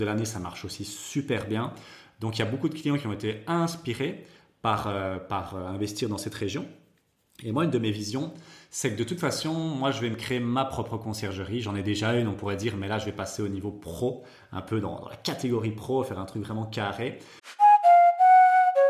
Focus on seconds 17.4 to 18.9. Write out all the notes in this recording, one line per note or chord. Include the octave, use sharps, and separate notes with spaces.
G#5
F5
F#5
C#5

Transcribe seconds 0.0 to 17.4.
de l'année, ça marche aussi super bien. Donc, il y a beaucoup de clients qui ont été inspirés par, euh, par investir dans cette région. Et moi, une de mes visions, c'est que de toute façon, moi, je vais me créer ma propre conciergerie. J'en ai déjà une, on pourrait dire, mais là, je vais passer au niveau pro, un peu dans, la catégorie pro, faire un truc vraiment carré.